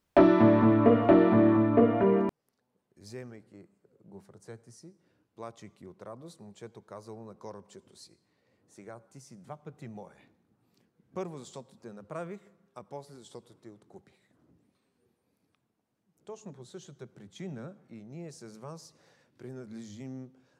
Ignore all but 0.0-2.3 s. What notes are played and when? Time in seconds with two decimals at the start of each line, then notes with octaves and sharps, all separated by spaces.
0.17 F#3 D4 E4
0.40 A2
0.62 A2
0.86 A#3
1.09 F#3 D4 E4
1.32 A2
1.55 A2
1.77 A#3
2.00 G3